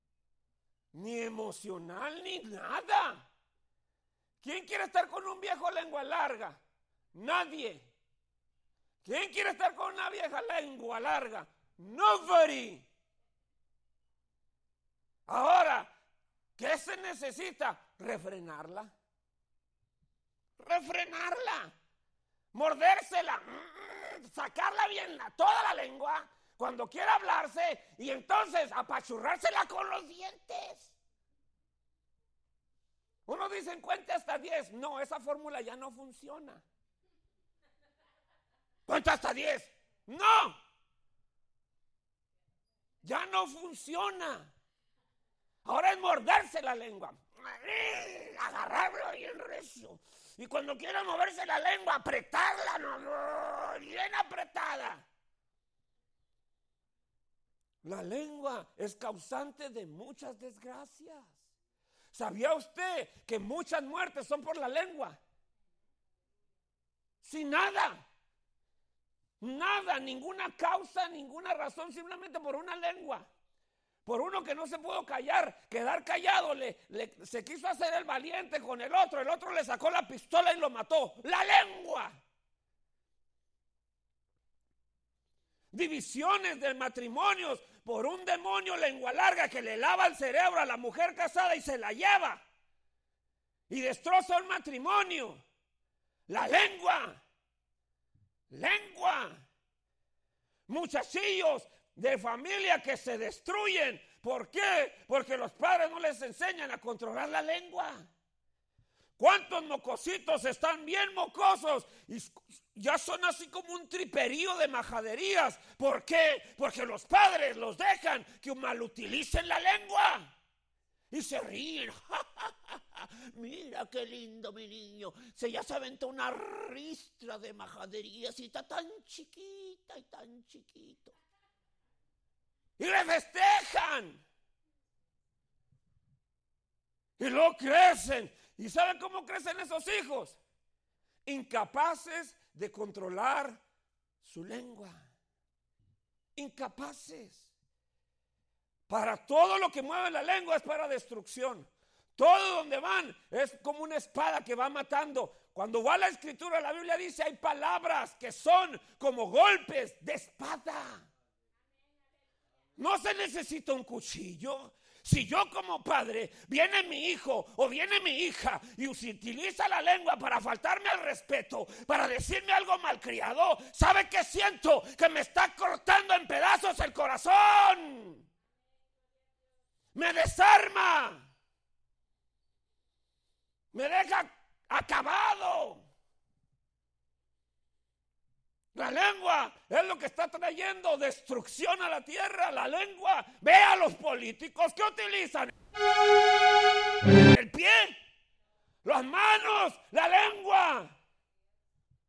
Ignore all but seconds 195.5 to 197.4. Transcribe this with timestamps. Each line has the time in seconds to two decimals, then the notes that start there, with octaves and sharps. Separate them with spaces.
195.72 G#4 F#5
197.01 G#2 C#3 G3 G4 G5 A5